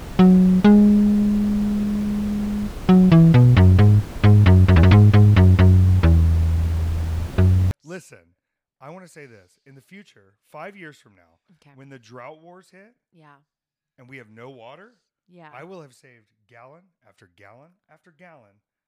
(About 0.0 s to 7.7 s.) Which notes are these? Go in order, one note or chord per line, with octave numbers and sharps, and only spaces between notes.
F#3
G#3
F#3
E3
B2
F#2
G#2
G#2
F#2
F#2
E2
F#2
G#2
G#2
F#2
F#2
E2
F#2